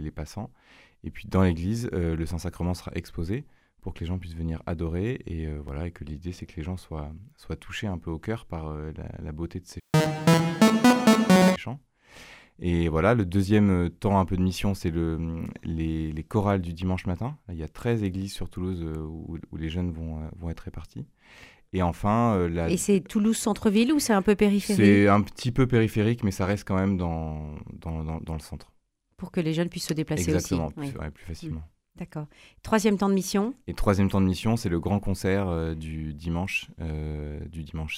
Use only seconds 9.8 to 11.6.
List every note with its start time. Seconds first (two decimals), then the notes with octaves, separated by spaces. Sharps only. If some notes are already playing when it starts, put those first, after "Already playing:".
9.94 D#3
10.27 E3
10.62 A3
10.84 B3
11.07 A3
11.30 F#3